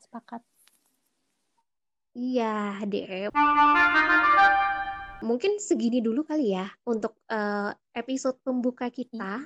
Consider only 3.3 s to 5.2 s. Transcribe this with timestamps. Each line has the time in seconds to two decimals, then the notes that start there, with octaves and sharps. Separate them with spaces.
3.35 D4
3.56 D4
3.75 F4
3.94 D#4
4.09 F4
4.23 D5
4.38 G5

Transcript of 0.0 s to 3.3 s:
Oh, sepakat Iya, deh.